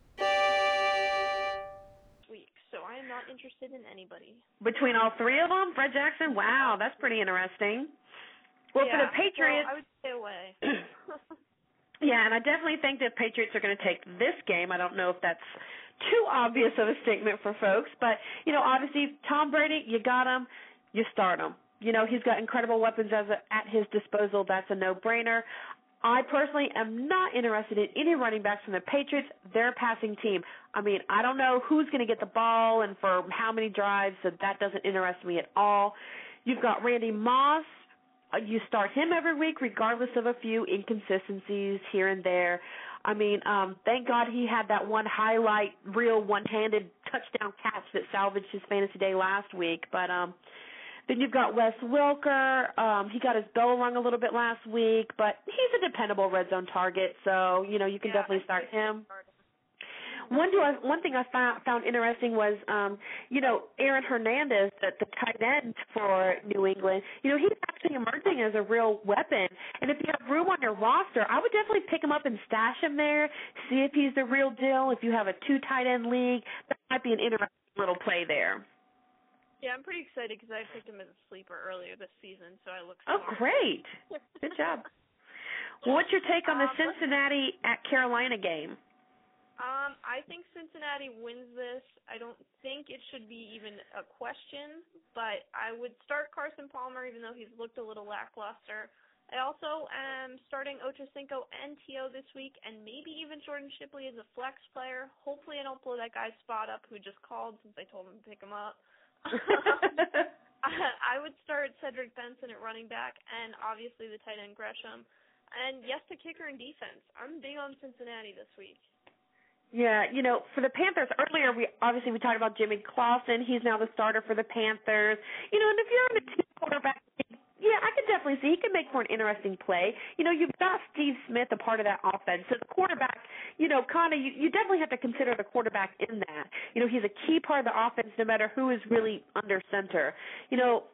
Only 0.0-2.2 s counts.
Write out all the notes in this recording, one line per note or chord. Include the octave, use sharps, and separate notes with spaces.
G4 D5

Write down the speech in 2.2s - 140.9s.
week, so I am not interested in anybody. Between all three of them? Fred Jackson? Wow, that's pretty interesting. Well, yeah, for the Patriots, so I would stay away. yeah, and I definitely think the Patriots are going to take this game. I don't know if that's too obvious of a statement for folks, but you know, obviously Tom Brady, you got him, you start him. You know, he's got incredible weapons as a, at his disposal. That's a no-brainer. I personally am not interested in any running backs from the Patriots. They're passing team. I mean, I don't know who's going to get the ball and for how many drives, so that doesn't interest me at all. You've got Randy Moss. Uh, you start him every week, regardless of a few inconsistencies here and there. I mean, um, thank God he had that one highlight, real one-handed touchdown catch that salvaged his fantasy day last week. But um, then you've got Wes Welker. Um, he got his bell rung a little bit last week, but he's a dependable red zone target, so you know you can yeah, definitely start him. One do I, one thing I found found interesting was um, you know Aaron Hernandez, the, the tight end for New England. You know he's actually emerging as a real weapon, and if you have room on your roster, I would definitely pick him up and stash him there. See if he's the real deal. If you have a two tight end league, that might be an interesting little play there. Yeah, I'm pretty excited because I picked him as a sleeper earlier this season, so I look. Oh, great! Good job. Well, what's your take on the Um, Cincinnati at Carolina game? Um, I think Cincinnati wins this. I don't think it should be even a question, but I would start Carson Palmer even though he's looked a little lackluster. I also am starting Ochocinco and T.O. this week, and maybe even Jordan Shipley as a flex player. Hopefully, I don't blow that guy's spot up who just called since I told him to pick him up. I would start Cedric Benson at running back, and obviously the tight end Gresham, and yes to kicker and defense. I'm big on Cincinnati this week. Yeah, you know, for the Panthers earlier, we obviously we talked about Jimmy Clausen. He's now the starter for the Panthers. You know, and if you're in a two quarterback league, yeah, I could definitely see he could make for an interesting play. You know, you've got Steve Smith a part of that offense. So the quarterback, you know, of you, you definitely have to consider the quarterback in that. You know, he's a key part of the offense no matter who is really under center. You know,